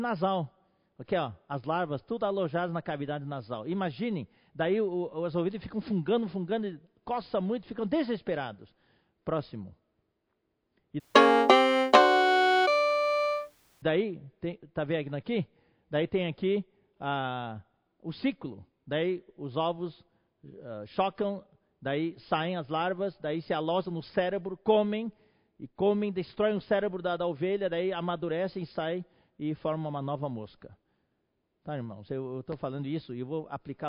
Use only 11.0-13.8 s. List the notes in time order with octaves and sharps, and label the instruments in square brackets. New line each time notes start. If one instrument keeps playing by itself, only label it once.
[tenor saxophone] A#3 [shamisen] C#4 G#4 C#5
[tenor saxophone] C4 [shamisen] G4
[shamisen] D3 C5 [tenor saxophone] F#4
[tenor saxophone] D5